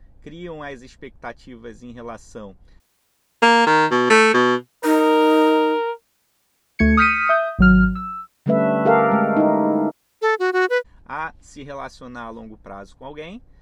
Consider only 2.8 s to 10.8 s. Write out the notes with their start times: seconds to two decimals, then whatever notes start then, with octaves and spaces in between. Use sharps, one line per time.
3.42 A#3
3.67 D#3
3.91 B2
4.10 A3
4.34 B2
4.84 D#4 A#4
6.79 D2 A3 G#6 C#7
6.97 D#6 F6 G6 B6 C#7 D#7
7.29 E5 D#6 G6
7.59 G#1 F#3 F6
7.95 E6
8.46 D3 G3 A3 C#4 B4 E5
8.85 G4 A4 A#4 F5
9.11 G#3 A3
9.37 D#4 E4
10.22 A4
10.39 F#4
10.53 F#4
10.70 B4